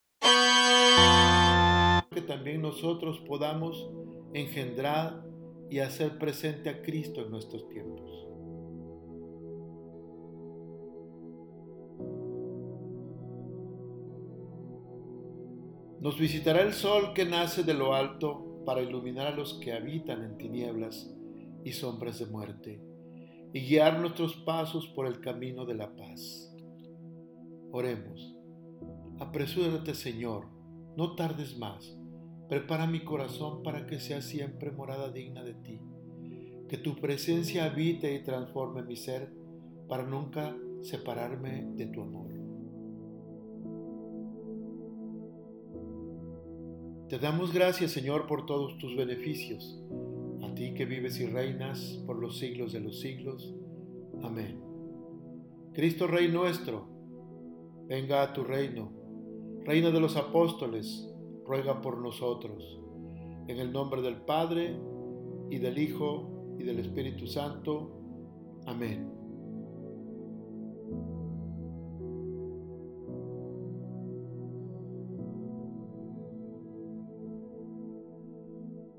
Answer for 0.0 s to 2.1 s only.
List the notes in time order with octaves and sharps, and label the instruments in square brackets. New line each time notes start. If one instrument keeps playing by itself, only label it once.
[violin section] B3 C#6 G6
[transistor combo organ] F2 A5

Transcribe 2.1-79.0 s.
que también nosotros podamos engendrar y hacer presente a Cristo en nuestros tiempos. Nos visitará el sol que nace de lo alto para iluminar a los que habitan en tinieblas y sombras de muerte, y guiar nuestros pasos por el camino de la paz. Oremos. Apresúrate, Señor, no tardes más. Prepara mi corazón para que sea siempre morada digna de ti. Que tu presencia habite y transforme mi ser para nunca separarme de tu amor. Te damos gracias, Señor, por todos tus beneficios, a ti que vives y reinas por los siglos de los siglos. Amén. Cristo Rey nuestro, venga a tu reino. Reina de los apóstoles, ruega por nosotros. En el nombre del Padre, y del Hijo, y del Espíritu Santo. Amén.